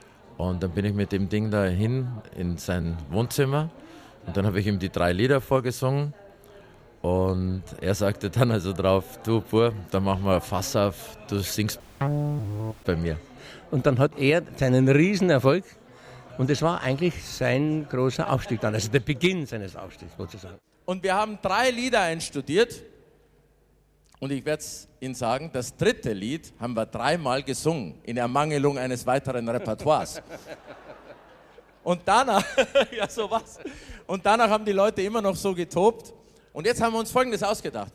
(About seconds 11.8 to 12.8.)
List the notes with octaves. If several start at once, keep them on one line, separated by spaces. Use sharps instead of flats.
C#3
D3
A2
G2
G#2
A2